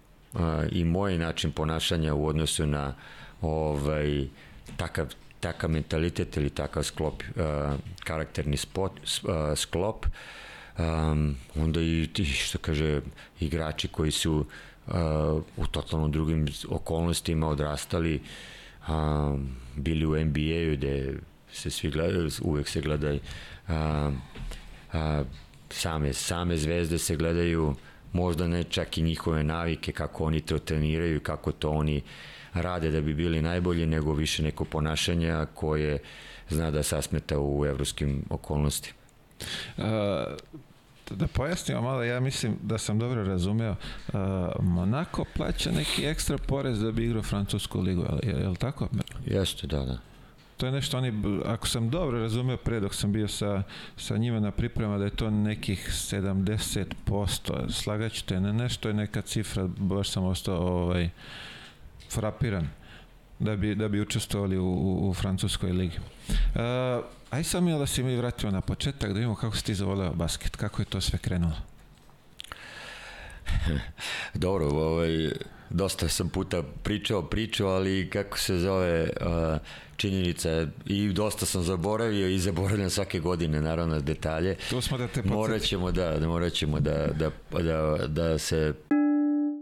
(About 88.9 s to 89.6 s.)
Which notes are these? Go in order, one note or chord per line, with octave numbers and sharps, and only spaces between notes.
D4